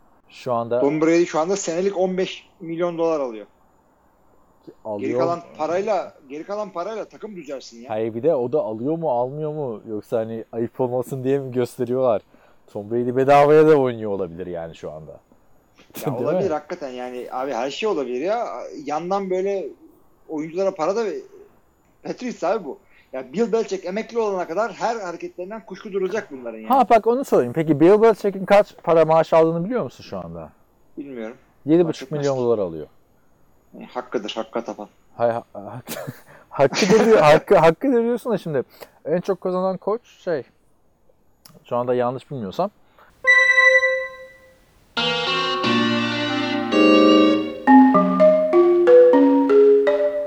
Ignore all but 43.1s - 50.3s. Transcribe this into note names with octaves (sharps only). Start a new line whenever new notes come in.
C5 B6
E3 A#3 F6
C4 F#4
A#2 D4
C4
G#2 G4 C#5
C4
F#3
D#5
F4
B4
C#4
G#4
D5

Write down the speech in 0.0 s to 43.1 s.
şu anda Tom Brady şu anda senelik 15 milyon dolar alıyor. alıyor. Geri kalan parayla geri kalan parayla takım düzersin ya. Hayır bir de o da alıyor mu almıyor mu yoksa hani ayıp olmasın diye mi gösteriyorlar? Tom Brady bedavaya da oynuyor olabilir yani şu anda. Ya Değil mi? olabilir hakikaten yani abi her şey olabilir ya. Yandan böyle oyunculara para da Patriots abi bu. Ya Bill Belichick emekli olana kadar her hareketlerinden kuşku duracak bunların yani. Ha bak onu sorayım. Peki Bill Belichick'in kaç para maaş aldığını biliyor musun şu anda? Bilmiyorum. 7,5 etmez milyon ki. dolar alıyor. Yani hakkıdır hakka tapan. Hay, ha- hak- hakkıdır diyor, hakkı, hakkıdır diyorsun da şimdi en çok kazanan koç şey şu anda yanlış bilmiyorsam